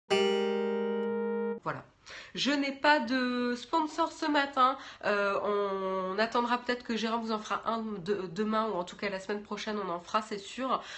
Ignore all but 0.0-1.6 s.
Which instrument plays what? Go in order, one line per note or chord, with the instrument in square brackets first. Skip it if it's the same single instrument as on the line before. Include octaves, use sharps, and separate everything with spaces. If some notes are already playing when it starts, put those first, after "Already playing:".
[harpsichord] G3 [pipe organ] G#3 A#4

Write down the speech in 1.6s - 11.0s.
Voilà. Je n'ai pas de sponsor ce matin. Euh, on, attendra peut-être que Jérôme vous en fera un demain ou en tout cas la semaine prochaine, on en fera, c'est sûr.